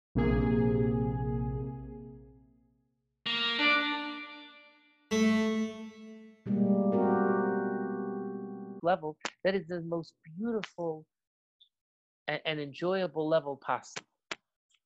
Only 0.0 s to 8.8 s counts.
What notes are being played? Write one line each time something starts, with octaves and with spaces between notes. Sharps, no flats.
A#1 C3 A#3 G#4
A#3
D4 D5
A3
B2 G3 G#3 A#3
B3 C4 F#4 G4 A#4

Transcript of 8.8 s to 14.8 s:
level that is the most beautiful and, and enjoyable level possible.